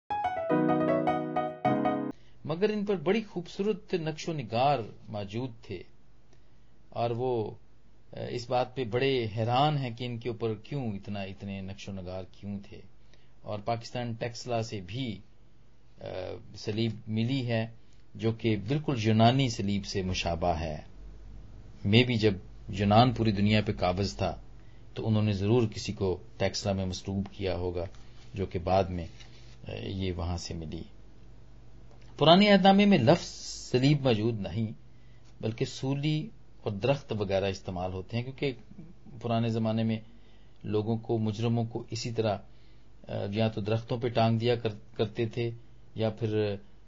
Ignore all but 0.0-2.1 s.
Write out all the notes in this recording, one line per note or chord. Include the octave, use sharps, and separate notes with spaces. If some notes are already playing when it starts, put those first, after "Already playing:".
G#5
F#5
E5
D#3 F#3 B3 D#4 B4 D#5
D#5 F#5
D#5
C#5 E5
D#5 F#5
D#5 F#5
C#3 G#3 B3 D#4 D#5 F#5
D#5 F#5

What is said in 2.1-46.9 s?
मगर इन पर बड़ी खूबसूरत नक्शो निगार मौजूद थे। और वो इस बात पे बड़े हैरान हैं कि इनके ऊपर क्यों इतना, इतने नक्शो नगार क्यों थे? और पाकिस्तान टेक्सला से भी सलीब मिली है, जो कि बिल्कुल यूनानी सलीब से मुशाबा है। मे भी जब यूनान पूरी दुनिया पे काबज था तो उन्होंने ज़रूर किसी को टैक्सला में मसलूब किया होगा, जो कि बाद में ये वहाँ से मिली। पुराने अहदनामे में लफ्ज सलीब मौजूद नहीं, बल्कि सूली और दरख्त वगैरह इस्तेमाल होते हैं क्योंकि पुराने जमाने में लोगों को मुजरमों को इसी तरह या तो दरख्तों पर टांग दिया कर, करते थे या फिर